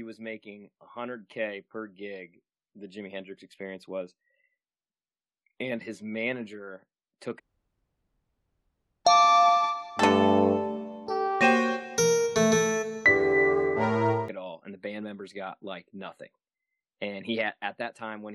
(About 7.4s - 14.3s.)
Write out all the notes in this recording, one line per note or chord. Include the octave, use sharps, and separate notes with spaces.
F5 A5 D6
G2 D3 A3 A4
G4 A4
A#3 F#4 C5 C#5 G5 A#6 D#7 E7
A#4
A3
A3
E2 D3 G4 B6
A2 A#4